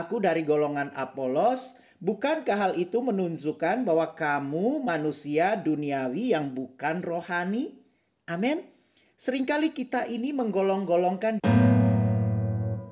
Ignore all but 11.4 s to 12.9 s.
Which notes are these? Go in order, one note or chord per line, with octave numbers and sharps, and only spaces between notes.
F#2 A2 A#3 B3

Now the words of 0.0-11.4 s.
aku dari golongan Apolos, bukankah hal itu menunjukkan bahwa kamu manusia duniawi yang bukan rohani? Amin. Seringkali kita ini menggolong-golongkan